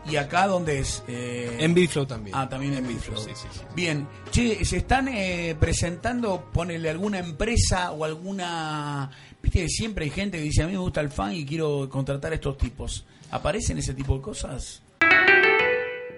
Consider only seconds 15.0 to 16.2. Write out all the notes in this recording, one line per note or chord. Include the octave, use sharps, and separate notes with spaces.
E4
F#4
G4
A4
B4